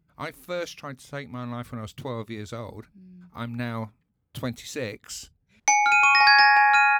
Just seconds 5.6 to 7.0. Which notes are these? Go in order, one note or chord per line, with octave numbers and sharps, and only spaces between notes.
G#5 C#7
F6
D#7
C#6 D#7
A#6
G#5
G#6
G#5 A#6
G#5
F6 D#7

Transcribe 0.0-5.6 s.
I first tried to take my own life when I was 12 years old. I'm now 26.